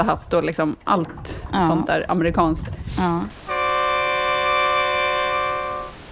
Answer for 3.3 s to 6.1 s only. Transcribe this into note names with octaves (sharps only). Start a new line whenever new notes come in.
F#4 C5 D5 D6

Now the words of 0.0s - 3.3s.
Hut och liksom allt Ja. sånt där amerikanskt. Ja.